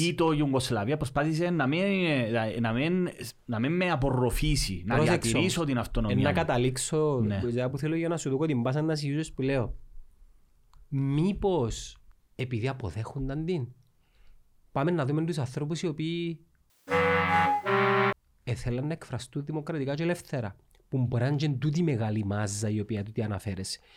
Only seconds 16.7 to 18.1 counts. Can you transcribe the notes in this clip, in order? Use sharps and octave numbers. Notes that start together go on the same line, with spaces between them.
F#2 E3 F#3 B4
G#5
B2 G3 G#3 G4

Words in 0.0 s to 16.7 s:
Τίτο, η Ιουγκοσλαβία προσπάθησε να μην, ε, να μην, να μην με απορροφήσει, να Πρόσεξε διατηρήσω όμως. την Ε, αυτονομία. να μου. καταλήξω, Ναι. που- που θέλω για να σου δω την πάσα να συγγύζεις που λέω. Μήπως επειδή αποδέχονταν την, πάμε να δούμε τους ανθρώπους οι οποίοι